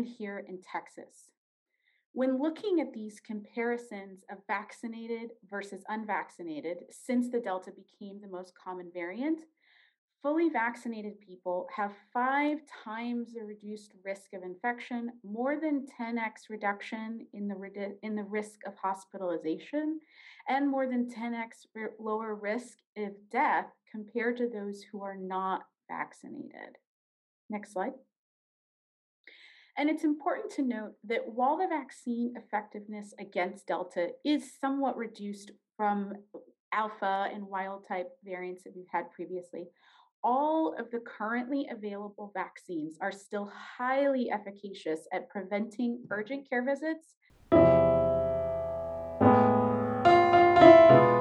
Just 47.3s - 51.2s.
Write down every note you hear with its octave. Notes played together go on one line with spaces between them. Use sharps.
E2 C3 F3 E4
A2 G#3 B3
F4
F4
F4
E4
B2 G#3 B3 F4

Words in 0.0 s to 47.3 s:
here in Texas. When looking at these comparisons of vaccinated versus unvaccinated since the Delta became the most common variant, fully vaccinated people have five times the reduced risk of infection, more than 10x reduction in the, in the risk of hospitalization, and more than 10x lower risk of death compared to those who are not vaccinated. Next slide. And it's important to note that while the vaccine effectiveness against Delta is somewhat reduced from alpha and wild type variants that we've had previously, all of the currently available vaccines are still highly efficacious at preventing urgent care visits